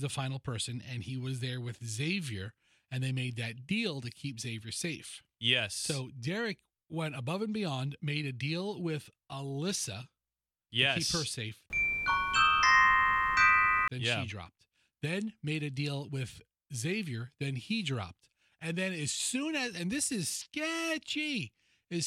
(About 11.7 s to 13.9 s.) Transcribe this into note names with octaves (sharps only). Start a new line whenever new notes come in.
D7
A#5 C#6 F#6
D#6 E6 G6 E7 G7
C6 A6 A#6 C7
D#6 F#6 G6 B6 D7 E7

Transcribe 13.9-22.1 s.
Then Yeah. she dropped. Then made a deal with Xavier. Then he dropped. And then as soon as, and this is sketchy, as